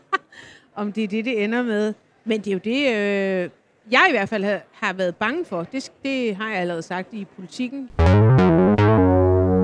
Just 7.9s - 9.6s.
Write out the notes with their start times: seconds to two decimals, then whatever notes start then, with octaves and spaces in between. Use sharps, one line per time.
7.99 E2
8.06 F#2
8.13 G#2
8.21 A2
8.29 C3
8.38 F#2
8.49 E2
8.58 F#2
8.67 G#2
8.78 G#2
8.88 A2
8.98 F#2